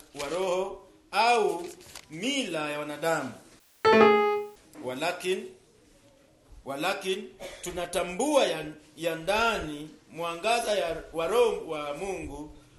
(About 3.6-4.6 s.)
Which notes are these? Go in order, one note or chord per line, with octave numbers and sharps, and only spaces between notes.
A4
A3
G#4